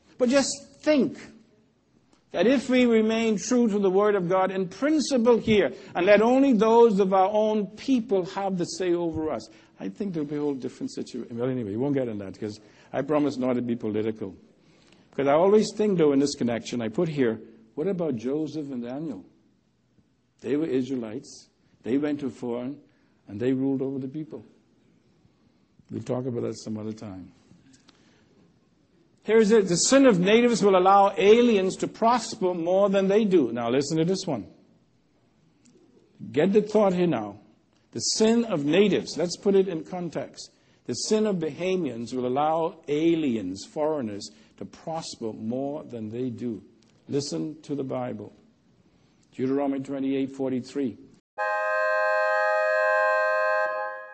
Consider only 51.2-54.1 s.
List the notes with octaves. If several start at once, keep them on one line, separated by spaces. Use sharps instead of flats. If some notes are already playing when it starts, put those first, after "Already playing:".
C5 D#5 G#5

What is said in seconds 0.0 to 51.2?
But just think that if we remain true to the Word of God in principle here, and let only those of our own people have the say over us, I think there'll be a whole different situation. Well, anyway, we won't get in that because I promise not to be political. Because I always think, though, in this connection, I put here, what about Joseph and Daniel? They were Israelites. They went to foreign, and they ruled over the people. We'll talk about that some other time. Here's it. The sin of natives will allow aliens to prosper more than they do. Now listen to this one. Get the thought here now. The sin of natives, let's put it in context. The sin of Bahamians will allow aliens, foreigners, to prosper more than they do. Listen to the Bible. Deuteronomy 28 43.